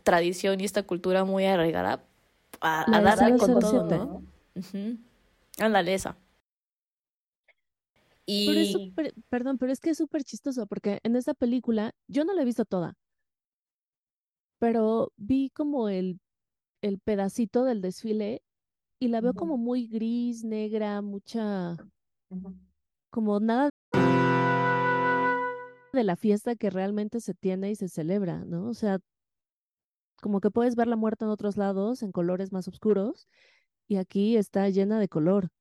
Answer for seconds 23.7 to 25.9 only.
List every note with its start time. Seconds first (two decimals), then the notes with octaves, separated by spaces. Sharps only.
23.94 C3 F3 B4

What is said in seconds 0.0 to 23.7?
tradición y esta cultura muy arraigada a, darle con todo, ¿no? Ándale, esa. Y... perdón, pero es que es súper chistoso porque en esta película yo no la he visto toda, pero vi como el, el pedacito del desfile y la veo como muy gris, negra, mucha, como nada